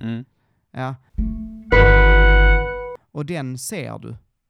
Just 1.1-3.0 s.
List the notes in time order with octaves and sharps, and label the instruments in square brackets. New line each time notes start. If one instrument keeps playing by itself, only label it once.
[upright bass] A3
[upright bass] G1 D#3 [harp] B4 [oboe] F#5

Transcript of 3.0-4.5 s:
och den ser du.